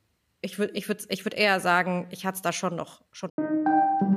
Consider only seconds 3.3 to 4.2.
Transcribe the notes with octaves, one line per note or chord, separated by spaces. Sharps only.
D#4
G5
G3